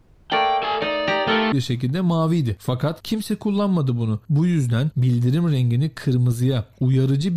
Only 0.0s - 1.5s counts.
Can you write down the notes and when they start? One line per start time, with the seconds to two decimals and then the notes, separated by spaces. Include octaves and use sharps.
0.32 A3 A#3 D5 G5
0.63 A4 G#5
0.82 D#4 D5
1.07 G4 A#5
1.27 A3 F4 A4 A#4